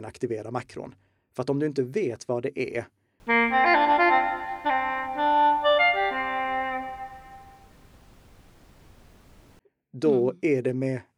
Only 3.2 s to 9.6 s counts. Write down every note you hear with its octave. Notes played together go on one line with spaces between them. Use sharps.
A#3
C4
F4
D4
D4
F4
C4
D4
C4
D4
D5
F5
G4
C4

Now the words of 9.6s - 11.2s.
då mm. är det med